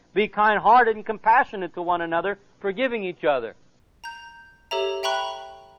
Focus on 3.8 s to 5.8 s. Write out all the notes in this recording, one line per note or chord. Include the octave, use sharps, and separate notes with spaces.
A#5 G6
G4 A4 C#5 E5 A#5
E5 G5 A#5 B5 C#6 F#6